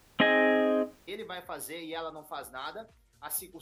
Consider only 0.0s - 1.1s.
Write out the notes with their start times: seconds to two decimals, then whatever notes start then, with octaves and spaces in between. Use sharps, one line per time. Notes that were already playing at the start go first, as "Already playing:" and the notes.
0.20 C4 D#4 G#4 D#5 G#5